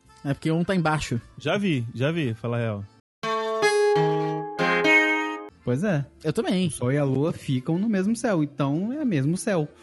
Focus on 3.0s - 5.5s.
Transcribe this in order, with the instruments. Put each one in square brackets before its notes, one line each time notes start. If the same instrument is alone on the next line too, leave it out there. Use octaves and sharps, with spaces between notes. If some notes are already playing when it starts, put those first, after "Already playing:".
[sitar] A3
G#4
D#3
F3 G#3 C4
D#4